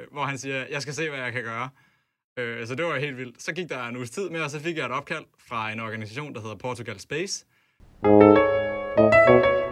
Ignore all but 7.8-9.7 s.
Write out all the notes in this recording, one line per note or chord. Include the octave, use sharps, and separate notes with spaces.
G#2 G#4
A4
C#5
A2 D#5
E5
B2 C#5
C#5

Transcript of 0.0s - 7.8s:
hvor han siger, jeg skal se, hvad jeg kan gøre. Øh, så det var helt vildt. Så gik der en uges tid med, og så fik jeg et opkald fra en organisation, der hedder Portugal Space,